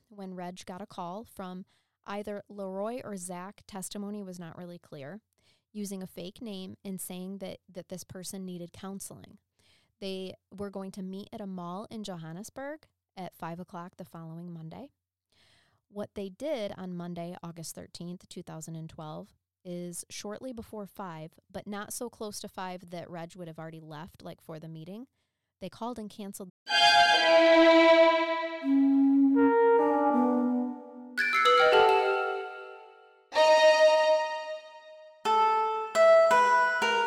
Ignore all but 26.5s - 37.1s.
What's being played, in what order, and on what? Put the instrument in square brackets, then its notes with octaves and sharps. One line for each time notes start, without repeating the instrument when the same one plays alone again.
[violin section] F5 G#5 G6
E4
[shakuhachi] C#4
[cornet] A#4
[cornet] D4 [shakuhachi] G#5
[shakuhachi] B3
[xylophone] F#6 G#6 A6 D7
E6 C7 C#7
B4 D#6 E6 F#7
D#5 G5 F6
G4 A4 F#5 A5 F6
E7
[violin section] D#5 A#5
[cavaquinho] A4
E5
B4
A#4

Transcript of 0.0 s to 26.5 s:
when Reg got a call from either Leroy or Zach. Testimony was not really clear, using a fake name and saying that, that this person needed counseling. They were going to meet at a mall in Johannesburg at 5 o'clock the following Monday. What they did on Monday, August 13th, 2012, is shortly before 5, but not so close to 5 that Reg would have already left, like for the meeting. They called and canceled